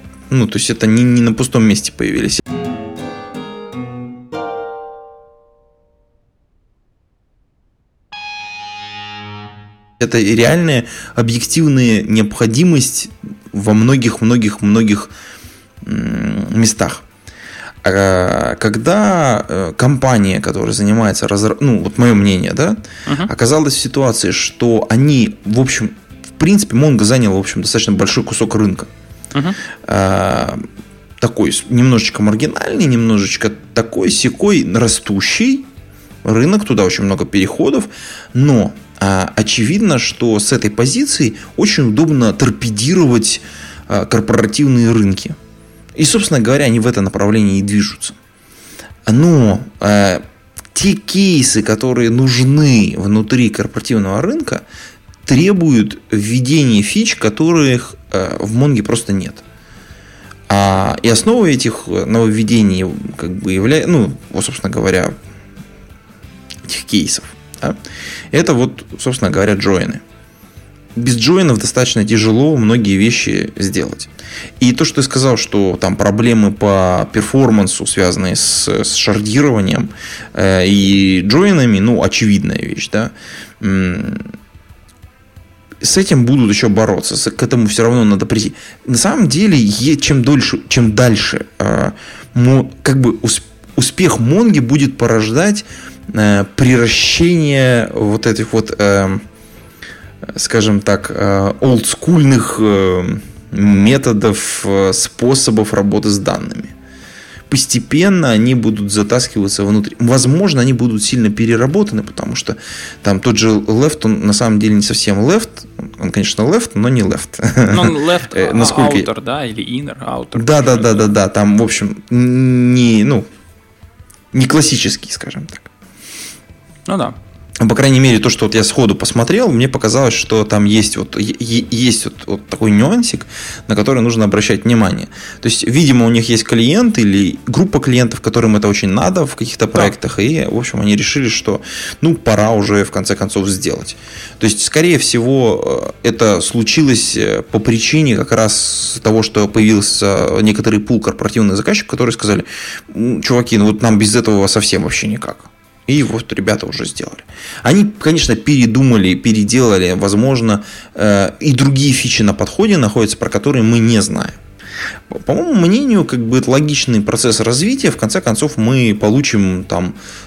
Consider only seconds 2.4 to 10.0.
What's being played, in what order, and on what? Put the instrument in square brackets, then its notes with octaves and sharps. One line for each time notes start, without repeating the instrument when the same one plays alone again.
[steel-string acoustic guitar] B2 F3 G#3
A2
G#2 B3 D4 G5
G#3 A#4
B2
[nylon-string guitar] A#4 C5 D5 F5 G5
[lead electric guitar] G#2 G#5